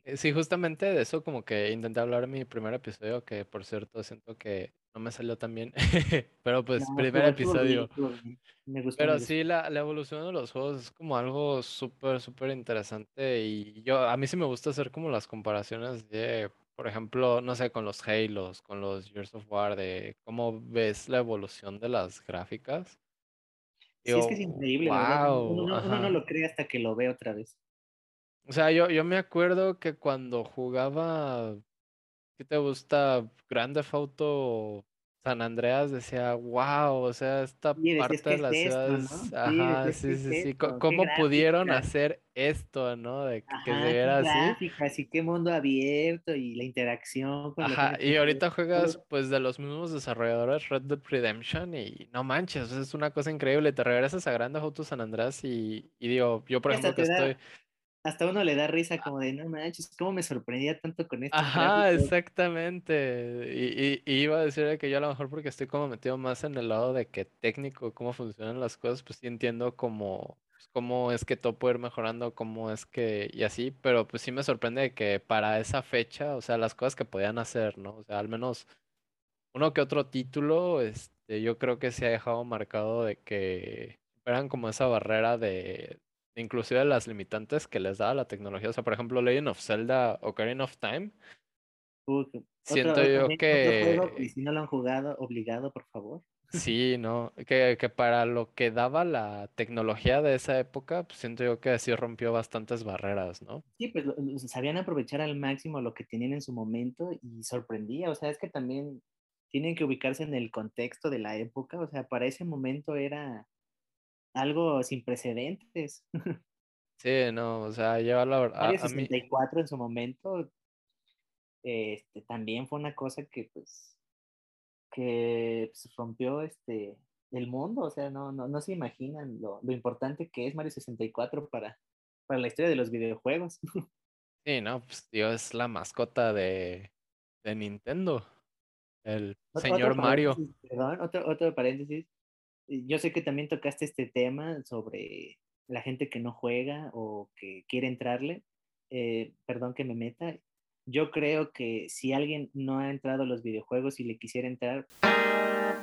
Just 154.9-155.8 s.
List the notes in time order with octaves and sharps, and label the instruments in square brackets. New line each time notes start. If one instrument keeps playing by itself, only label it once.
[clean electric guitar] G3 G#3 A#3 D#4 G#4